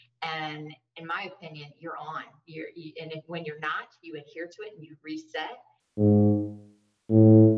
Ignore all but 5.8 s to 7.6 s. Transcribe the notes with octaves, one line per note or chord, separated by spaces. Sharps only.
G#2
A2